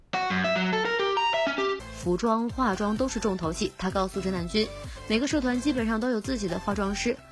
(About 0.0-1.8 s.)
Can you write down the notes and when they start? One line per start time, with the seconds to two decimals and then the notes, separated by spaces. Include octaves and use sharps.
0.14 F#4
0.30 F#2
0.44 E5
0.56 F#3
0.73 A4
0.85 A#4
0.99 G4
1.17 A#5
1.34 E5
1.47 C#4
1.58 G4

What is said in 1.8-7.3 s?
服装、化妆都是重头戏。他告诉郑南军，每个社团基本上都有自己的化妆师，